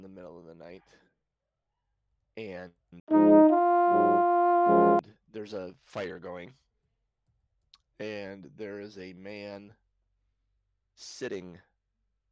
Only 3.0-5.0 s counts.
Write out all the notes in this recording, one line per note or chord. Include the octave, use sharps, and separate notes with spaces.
G#2 F3 G#3 D#4
F4
G#2 F#3
F#2 F3 G#3